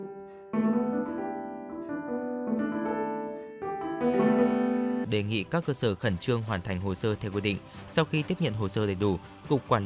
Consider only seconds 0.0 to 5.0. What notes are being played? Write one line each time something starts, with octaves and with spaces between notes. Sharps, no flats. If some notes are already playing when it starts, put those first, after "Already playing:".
Already playing: G3
A3
A3
B3
D4
E4
G4
E4
D4
B3
A3
D4
E4
A4
G4
E4
B3
G3
A3
B3